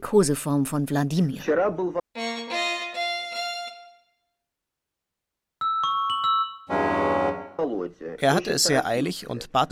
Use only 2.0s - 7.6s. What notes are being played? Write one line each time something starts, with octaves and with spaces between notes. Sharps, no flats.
A#3 C#6
F4 D#5
F5
F5 F6
E6
C#6
F#7
E6
E2 G2 F#3 G#3 C#4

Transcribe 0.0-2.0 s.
Koseform von Wladimir.